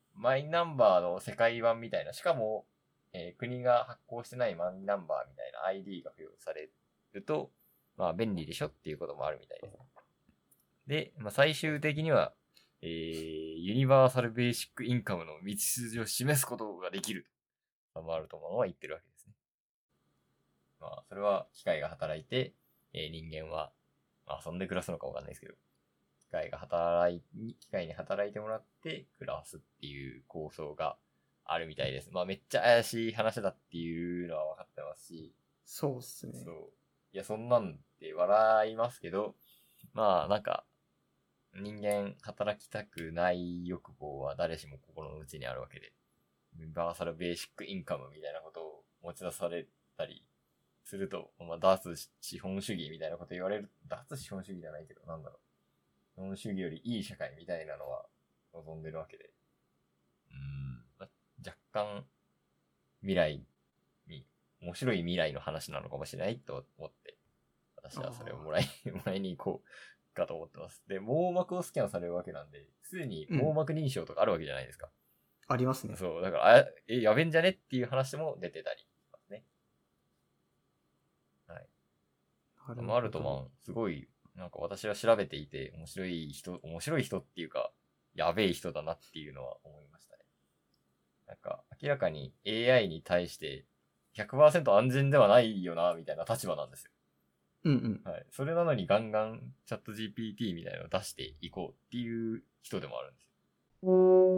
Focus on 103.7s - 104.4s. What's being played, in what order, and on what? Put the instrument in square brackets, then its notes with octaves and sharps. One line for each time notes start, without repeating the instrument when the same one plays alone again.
[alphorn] F#3